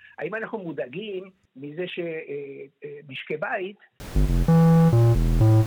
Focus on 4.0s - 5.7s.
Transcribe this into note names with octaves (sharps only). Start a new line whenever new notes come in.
G1
F1
E3
A#2
E1
A2